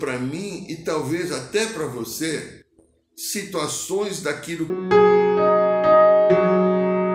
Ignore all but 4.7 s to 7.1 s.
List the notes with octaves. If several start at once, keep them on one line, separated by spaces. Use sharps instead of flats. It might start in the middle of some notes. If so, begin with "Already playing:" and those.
Already playing: F#3
G#4
D#4
D#4
F#3